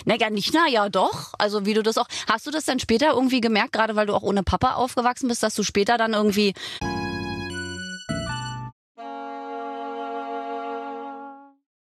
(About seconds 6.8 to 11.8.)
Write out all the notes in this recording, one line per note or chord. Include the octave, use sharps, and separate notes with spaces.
G#1 F#2 A2 A3 F4 G#5 B5
F#3 F#6
A#1 E2 D#3 A3 C#4 E5 F#6
A1 G2 B2 A5 D6
A#3 C#4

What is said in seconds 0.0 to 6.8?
Naja, nicht, na ja, doch. Also wie du das auch. Hast du das dann später irgendwie gemerkt, gerade weil du auch ohne Papa aufgewachsen bist, dass du später dann irgendwie